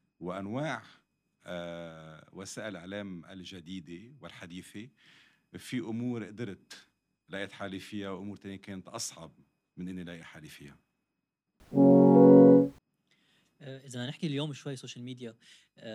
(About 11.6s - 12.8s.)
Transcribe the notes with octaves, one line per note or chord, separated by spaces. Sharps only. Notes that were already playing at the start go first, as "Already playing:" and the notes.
C#3 F#3 A#3 C#4
B4